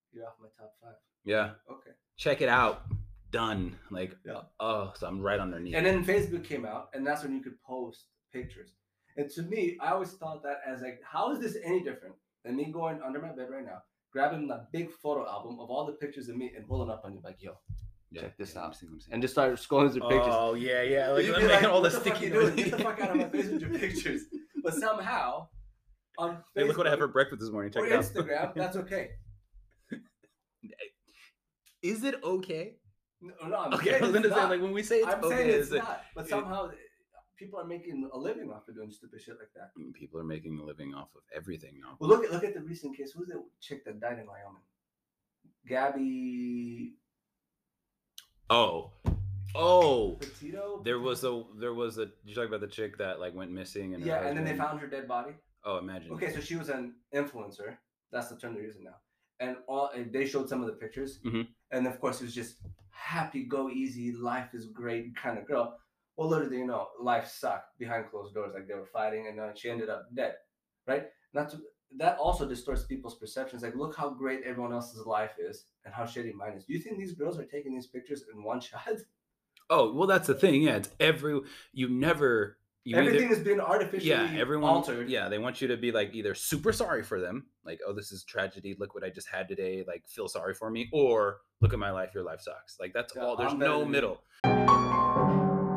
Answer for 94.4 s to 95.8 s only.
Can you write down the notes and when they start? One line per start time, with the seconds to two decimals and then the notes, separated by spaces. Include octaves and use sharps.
94.44 B1 B2 G#3 G5
94.68 C#6
94.92 C6
95.16 G1 F#2 D3 G3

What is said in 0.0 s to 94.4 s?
You're off my top five. yeah, Okay. check it out. Done. Like, Yeah. Uh, oh, so I'm right underneath. And then Facebook came out, and that's when you could post pictures. And to me, I always thought that as like, how is this any different than me going under my bed right now, grabbing the big photo album of all the pictures of me and pulling up on you like, yo, yeah, check this yeah, out. I'm and just start scrolling through pictures. Oh yeah, yeah. Like You'd be making all the "What fuck sticky notes. Get the fuck out of my face with your pictures. But somehow, on Facebook Hey, look what I had for breakfast this morning. Check or it out. Instagram, that's okay. Is it okay? No, no I'm Okay, I saying was it's gonna say not. like when we say it's I'm okay, saying it's is it- not. But somehow eh, people are making a living off of doing stupid shit like that. People are making a living off of everything now. Well, look at look at the recent case. Who's the chick that died in Wyoming? Gabby Oh, oh. Petito. There was a there was a you talk about the chick that like went missing and yeah, and then they found her dead body. Oh, imagine. Okay, so she was an influencer. That's the term they're using now. And all and they showed some of the pictures, Mhm. and of course it was just happy, go easy, life is great kind of girl. Little you know, life sucked behind closed doors. Like they were fighting, and uh, she ended up dead. Right? Not to, that also distorts people's perceptions. Like, look how great everyone else's life is, and how shitty mine is. Do you think these girls are taking these pictures in one shot? Oh, well, that's the thing. Yeah, it's every you never you either- Everything is being artificially yeah everyone altered. yeah they want you to be like either super sorry for them like oh this is tragedy. Look what i just had today. Like feel sorry for me or look at my life. Your life sucks. Like that's Yeah, all there's I'm no middle.